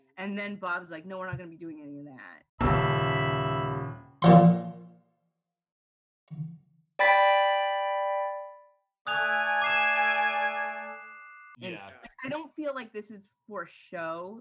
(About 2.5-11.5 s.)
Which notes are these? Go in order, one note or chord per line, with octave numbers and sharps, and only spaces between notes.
D#1 C#3 E5 B5 E6
A#2 F3 C6
D5 G5 B5 A6 B6
A3 D5 G#5 D#6 F#6 F7
D6 C7 E7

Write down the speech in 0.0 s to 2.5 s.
And then Bob's like, no, we're not going to be doing any of that.